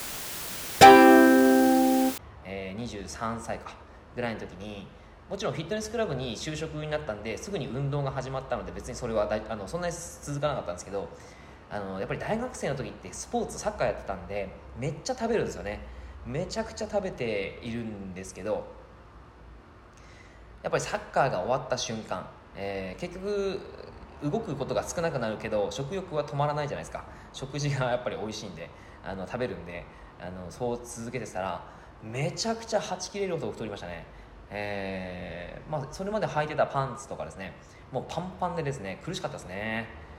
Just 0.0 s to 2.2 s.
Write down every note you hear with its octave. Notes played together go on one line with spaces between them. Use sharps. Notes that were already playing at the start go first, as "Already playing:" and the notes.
C4 E4 G4